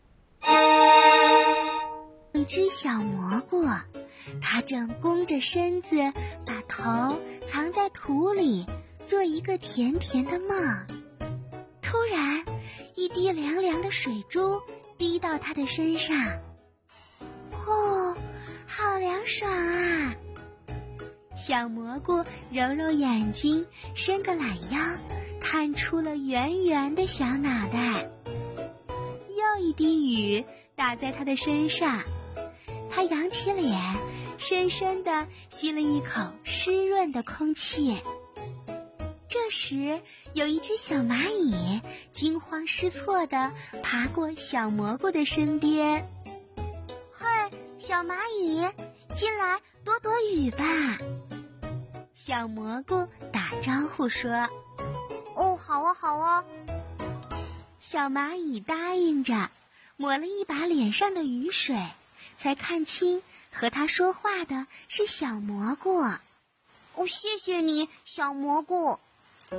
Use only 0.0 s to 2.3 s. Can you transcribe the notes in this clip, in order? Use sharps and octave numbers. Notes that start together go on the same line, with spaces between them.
D#4 A#4 A5 A#5 D#6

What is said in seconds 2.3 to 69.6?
一只小蘑菇，它正弓着身子，把头藏在土里，做一个甜甜的梦。突然，一滴凉凉的水珠滴到它的身上，哦，好凉爽啊！小蘑菇揉揉眼睛，伸个懒腰，探出了圆圆的小脑袋。又一滴雨打在它的身上，扬起脸，深深地吸了一口湿润的空气。这时，有一只小蚂蚁惊慌失措地爬过小蘑菇的身边。“嘿，小蚂蚁，进来躲躲雨吧。”小蘑菇打招呼说：“哦，好啊，好啊。”小蚂蚁答应着，抹了一把脸上的雨水，才看清和他说话的是小蘑菇。“哦，谢谢你，小蘑菇。”